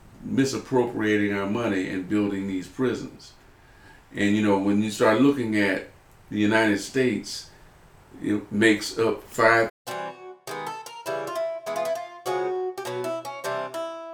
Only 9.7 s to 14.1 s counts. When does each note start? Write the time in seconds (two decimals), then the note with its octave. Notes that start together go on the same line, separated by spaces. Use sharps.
9.87 E3 G3 C4 F#4
10.47 D#3 G#3 B3 G4
10.67 A4
10.86 A#4
11.06 C#3 E3 G3 E4
11.27 F4
11.36 E4
11.66 E3 G#3 B3 E4
11.76 F4
11.85 E4
11.95 F4
12.26 C#3 F3 G#3 C#4 F#4
12.78 G4
12.85 B2 F#3 B3 F#4
13.04 E4
13.25 C#4
13.44 C3 E3 G3 C4 D4
13.74 E4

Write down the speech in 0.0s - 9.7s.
misappropriating our money and building these prisons? And you know, when you start looking at the United States, it makes up five